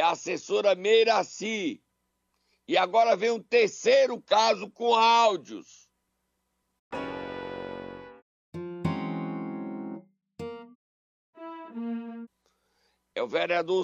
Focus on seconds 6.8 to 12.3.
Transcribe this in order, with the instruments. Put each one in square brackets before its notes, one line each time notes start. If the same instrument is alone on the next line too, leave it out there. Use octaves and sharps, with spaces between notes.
[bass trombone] F#1 [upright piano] D#2 C#4 C#5 [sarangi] B4
[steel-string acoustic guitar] F3
E3 F#3 G#3 C4 C#4
A#3
[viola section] E4
A#3